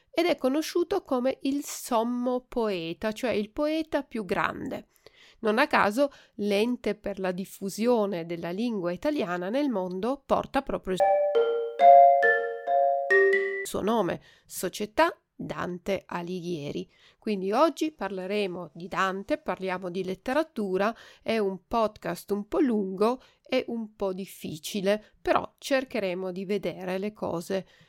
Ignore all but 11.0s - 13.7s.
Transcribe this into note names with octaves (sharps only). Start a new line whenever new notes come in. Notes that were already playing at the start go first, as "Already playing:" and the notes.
Already playing: D5 G5
A#4
C#5 F5
A#4 A6
C#5 F5
G4 A#6
B6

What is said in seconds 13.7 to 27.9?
suo nome, Società Dante Alighieri. Quindi oggi parleremo di Dante, parliamo di letteratura, è un podcast un po' lungo e un po' difficile, però cercheremo di vedere le cose